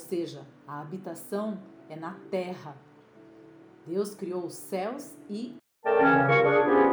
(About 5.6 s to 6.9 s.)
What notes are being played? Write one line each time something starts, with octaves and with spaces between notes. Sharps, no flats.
C#3 A3 A#4 D5 G5 A5
C#3 E3 C#4
C#3
G2 F4 A#4 C#6
D4 G#4
F3 B3 C#4 F4 G4 G#4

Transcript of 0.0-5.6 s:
seja, a habitação é na terra, Deus criou os céus e